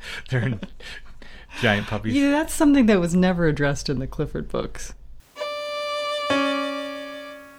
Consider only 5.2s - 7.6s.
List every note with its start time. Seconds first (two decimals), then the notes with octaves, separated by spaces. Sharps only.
5.36 D5
6.30 C#4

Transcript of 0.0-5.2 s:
their own giant puppies. Yeah, that's something that was never addressed in the Clifford books.